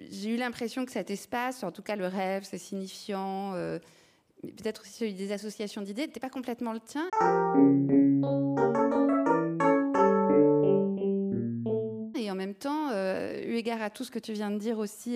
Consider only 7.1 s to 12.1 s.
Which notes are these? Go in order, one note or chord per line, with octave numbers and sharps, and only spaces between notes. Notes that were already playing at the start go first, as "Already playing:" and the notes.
A4
F3 G4 A#4
C#3
C#3
C#4
A#3 G4 A#4
A4 C#5
C#4 A#4 D5
C#5 E5
E3 A#4 D5
C#4 A4 C#5
G3 A4 C#5
D3
G3
G3
A#2
A3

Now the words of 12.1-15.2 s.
Et en même temps, eu égard à tout ce que tu viens de dire aussi